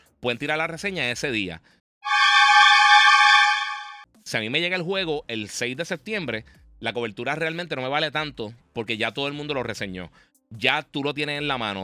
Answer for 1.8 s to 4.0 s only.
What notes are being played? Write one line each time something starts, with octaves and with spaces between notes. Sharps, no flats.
G#5 C#6 D6 G6 A6